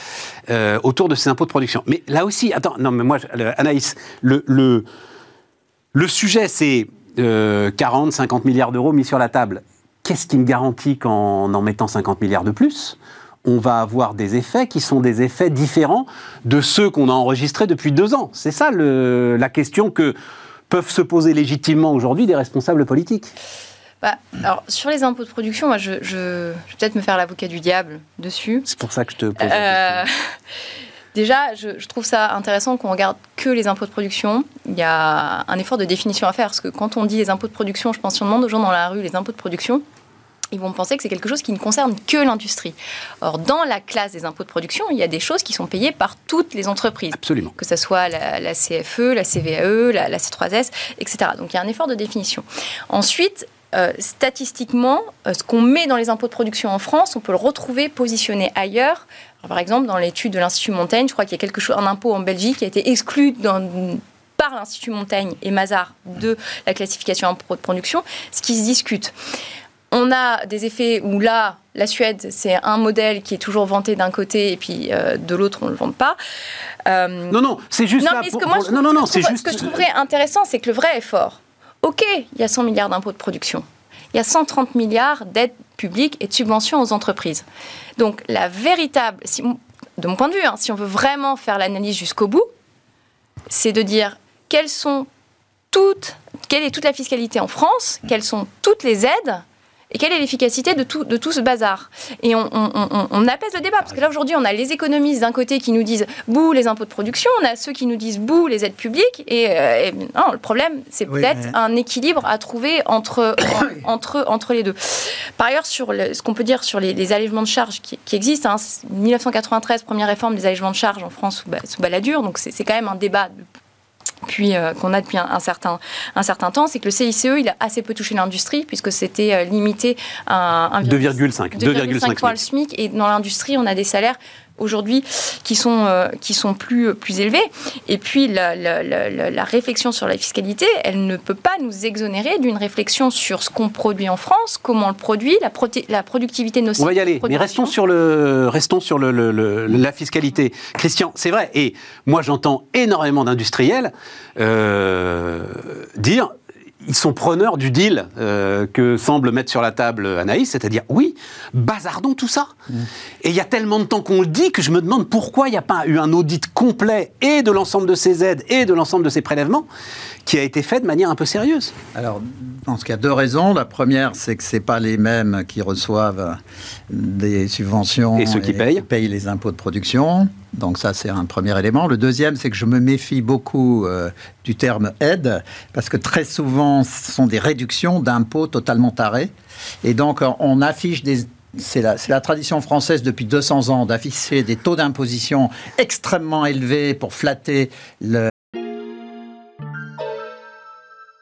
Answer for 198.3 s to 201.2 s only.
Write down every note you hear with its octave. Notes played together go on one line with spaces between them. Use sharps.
A#3 F4 G#4 F5
D3 A3
F6 G6
A4 B4 C#5 D#5 A5 A#5
E6 G6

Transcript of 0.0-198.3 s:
euh, autour de ces impôts de production. Mais là aussi, attends, non, mais moi, Anaïs, le, le, sujet, c'est 40, euh, 50 milliards d'euros mis sur la table. Qu'est-ce qui me garantit qu'en en mettant 50 milliards de plus, on va avoir des effets qui sont des effets différents de ceux qu'on a enregistrés depuis deux ans? C'est ça la question que peuvent se poser légitimement aujourd'hui des responsables politiques. Bah, alors, sur les impôts de production, moi, je, vais peut-être me faire l'avocat du diable dessus. C'est pour ça que je te pose. Euh, déjà, je, trouve ça intéressant qu'on regarde que les impôts de production. Il y a un effort de définition à faire, parce que quand on dit les impôts de production, je pense si on demande aux gens dans la rue les impôts de production, ils vont penser que c'est quelque chose qui ne concerne que l'industrie. Or, dans la classe des impôts de production, il y a des choses qui sont payées par toutes les entreprises. Absolument. Que ce soit la, CFE, la CVAE, la, la, C3S, etc. Donc, il y a un effort de définition. Ensuite, euh, statistiquement, euh, ce qu'on met dans les impôts de production en France, on peut le retrouver positionné ailleurs. par exemple, dans l'étude de l'Institut Montaigne, je crois qu'il y a quelque chose, un impôt en Belgique qui a été exclu par l'Institut Montaigne et Mazar de la classification impôt de production, ce qui se discute. On a des effets où là, la Suède, c'est un modèle qui est toujours vanté d'un côté et puis euh, de l'autre, on ne le vante pas. non, non, c'est juste. Non, mais ce que moi, non, non, non, ce que je trouverais intéressant, c'est que le vrai effort, Ok, il y a 100 milliards d'impôts de production. Il y a 130 milliards d'aides publiques et de subventions aux entreprises. Donc la véritable, de mon point de vue, hein, si on veut vraiment faire l'analyse jusqu'au bout, c'est de dire quelles sont toutes, quelle est toute la fiscalité en France, quelles sont toutes les aides et quelle est l'efficacité de tout, de tout ce bazar? Et on, apaise le débat, parce que là aujourd'hui, on a les économistes d'un côté qui nous disent bouh les impôts de production, on a ceux qui nous disent bouh les aides publiques, et, euh, non, le problème, c'est peut-être un équilibre à trouver entre, entre, entre les deux. Par ailleurs, sur ce qu'on peut dire sur les, les allègements de charges qui, existent, hein, 1993, première réforme des allègements de charges en France sous, sous baladure, donc c'est quand même un débat puis euh, qu'on a depuis un, certain, un certain temps, c'est que le CICE, il a assez peu touché l'industrie, puisque c'était euh, limité à 2,5 2,5 fois le SMIC. Et dans l'industrie, on a des salaires aujourd'hui qui sont, euh, qui sont plus, plus élevés. Et puis, la, la, la, réflexion sur la fiscalité, elle ne peut pas nous exonérer d'une réflexion sur ce qu'on produit en France, comment on le produit, la, la productivité de nos On va y aller, mais restons sur, le, restons sur le, la fiscalité. Christian, c'est vrai, et moi j'entends énormément d'industriels euh, dire ils sont preneurs du deal euh, que semble mettre sur la table Anaïs, c'est-à-dire oui, bazardons tout ça. Mm. Et il y a tellement de temps qu'on le dit que je me demande pourquoi il n'y a pas eu un audit complet et de l'ensemble de ces aides et de l'ensemble de ces prélèvements qui a été fait de manière un peu sérieuse. Alors, je pense qu'il y a deux raisons. La première, c'est que ce pas les mêmes qui reçoivent des subventions et ceux qui payent. qui payent les impôts de production. Donc ça, c'est un premier élément. Le deuxième, c'est que je me méfie beaucoup euh, du terme aide, parce que très souvent, ce sont des réductions d'impôts totalement tarés. Et donc, on affiche des c'est la, tradition française depuis 200 ans d'afficher des taux d'imposition extrêmement élevés pour flatter